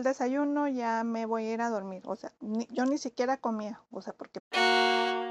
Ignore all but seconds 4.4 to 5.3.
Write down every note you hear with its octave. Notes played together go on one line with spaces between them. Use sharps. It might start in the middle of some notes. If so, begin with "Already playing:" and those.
A#3 F#4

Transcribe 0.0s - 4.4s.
desayuno, ya me voy a ir a dormir. O sea, yo ni siquiera comía, o sea, porque